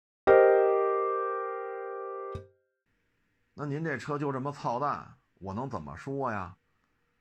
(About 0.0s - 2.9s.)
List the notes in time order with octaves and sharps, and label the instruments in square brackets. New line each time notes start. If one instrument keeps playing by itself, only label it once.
[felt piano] G4 A#4 C5 D#5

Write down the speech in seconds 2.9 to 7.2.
那您这车就这么操蛋，我能怎么说呀？